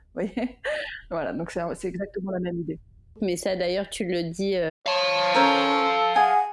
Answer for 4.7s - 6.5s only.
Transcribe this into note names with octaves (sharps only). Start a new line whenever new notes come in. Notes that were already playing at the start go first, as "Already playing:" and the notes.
C#5 F5 A5
C#4 A4 A#4 C5 C#5
G#4 F#5 G#5